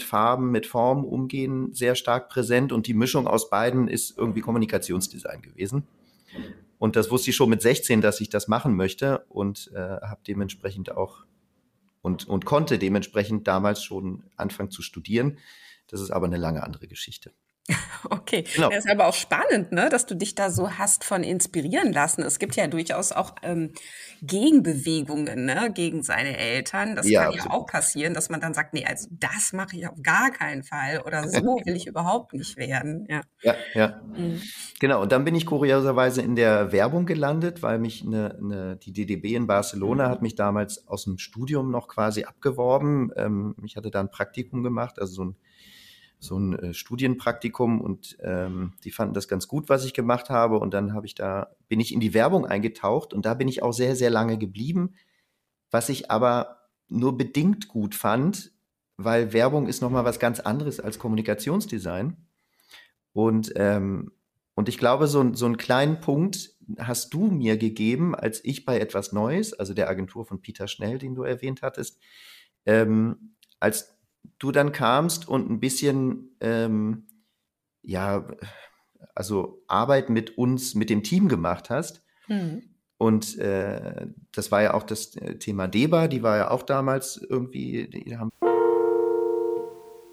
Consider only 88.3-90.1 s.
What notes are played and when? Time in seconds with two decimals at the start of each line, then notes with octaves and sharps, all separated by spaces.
88.42 F4 A4 A#4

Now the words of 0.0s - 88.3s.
Farben, mit Formen umgehen sehr stark präsent und die Mischung aus beiden ist irgendwie Kommunikationsdesign gewesen. Und das wusste ich schon mit 16, dass ich das machen möchte und äh, habe dementsprechend auch und, und konnte dementsprechend damals schon anfangen zu studieren. Das ist aber eine lange andere Geschichte. Okay, genau. das ist aber auch spannend, ne, dass du dich da so hast von inspirieren lassen. Es gibt ja durchaus auch ähm, Gegenbewegungen ne, gegen seine Eltern. Das ja, kann absolut. ja auch passieren, dass man dann sagt, nee, also das mache ich auf gar keinen Fall oder so will ich überhaupt nicht werden. Ja, ja. ja. Mhm. Genau, und dann bin ich kurioserweise in der Werbung gelandet, weil mich eine, eine, die DDB in Barcelona hat mich damals aus dem Studium noch quasi abgeworben. Ähm, ich hatte da ein Praktikum gemacht, also so ein so ein äh, Studienpraktikum und ähm, die fanden das ganz gut, was ich gemacht habe. Und dann habe ich da, bin ich in die Werbung eingetaucht und da bin ich auch sehr, sehr lange geblieben. Was ich aber nur bedingt gut fand, weil Werbung ist nochmal was ganz anderes als Kommunikationsdesign. Und, ähm, und ich glaube, so, so einen kleinen Punkt hast du mir gegeben, als ich bei etwas Neues, also der Agentur von Peter Schnell, den du erwähnt hattest, ähm, als du dann kamst und ein bisschen, ähm, ja, also Arbeit mit uns, mit dem Team gemacht hast. Mhm. Und äh, das war ja auch das äh, Thema Deba, die war ja auch damals irgendwie, die haben